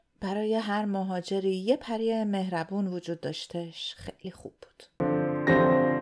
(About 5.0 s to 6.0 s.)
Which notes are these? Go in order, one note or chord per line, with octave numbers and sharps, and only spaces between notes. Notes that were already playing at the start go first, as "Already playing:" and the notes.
Already playing: D3 F3 C4
D3 F3 C4 A#6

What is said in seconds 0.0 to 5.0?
برای هر مهاجری یه پری مهربون وجود داشتش خیلی خوب بود